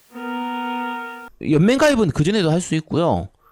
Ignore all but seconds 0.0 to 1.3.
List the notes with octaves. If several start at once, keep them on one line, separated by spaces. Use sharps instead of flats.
B3 A#4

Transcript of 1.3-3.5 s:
연맹 가입은 그 전에도 할 수 있고요.